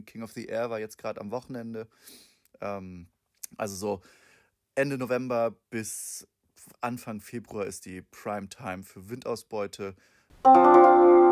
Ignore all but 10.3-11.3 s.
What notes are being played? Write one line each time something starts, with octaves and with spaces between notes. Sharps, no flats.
C4
F3
D4
F3
F4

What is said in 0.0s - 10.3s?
King of the Air war jetzt gerade am Wochenende. Ähm, also so Ende November bis Anfang Februar ist die Prime Time für Windausbeute